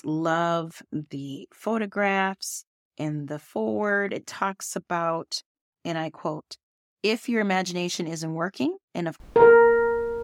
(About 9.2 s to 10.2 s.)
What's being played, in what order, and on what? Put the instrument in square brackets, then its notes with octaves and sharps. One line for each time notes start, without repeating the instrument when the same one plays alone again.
[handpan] A#4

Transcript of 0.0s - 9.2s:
love the photographs and the forward. It talks about, and I quote, if your imagination isn't working, and of